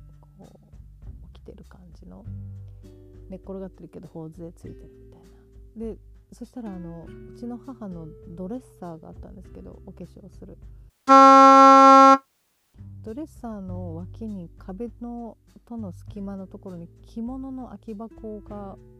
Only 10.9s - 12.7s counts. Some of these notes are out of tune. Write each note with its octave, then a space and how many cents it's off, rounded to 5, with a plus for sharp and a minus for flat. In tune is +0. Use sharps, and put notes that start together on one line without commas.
C#4 -45